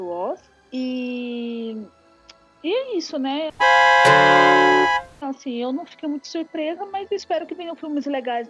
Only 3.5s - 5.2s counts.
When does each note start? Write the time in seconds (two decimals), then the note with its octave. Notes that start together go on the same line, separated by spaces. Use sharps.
3.60 C5 F5 G#5 B5
4.05 D3 F#3